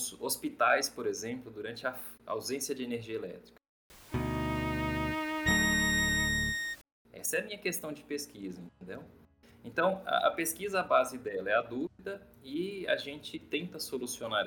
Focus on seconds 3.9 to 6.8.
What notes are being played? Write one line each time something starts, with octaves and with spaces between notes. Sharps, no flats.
D2 B2 D#4
D1 F#3 A3 A#6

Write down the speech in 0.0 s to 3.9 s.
hospitais, por exemplo, durante a ausência de energia elétrica?